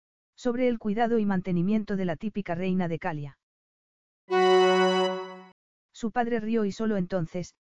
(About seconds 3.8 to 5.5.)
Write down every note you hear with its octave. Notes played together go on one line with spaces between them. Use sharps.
F#3 F#4 B5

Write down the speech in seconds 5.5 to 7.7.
Su padre rió y solo entonces,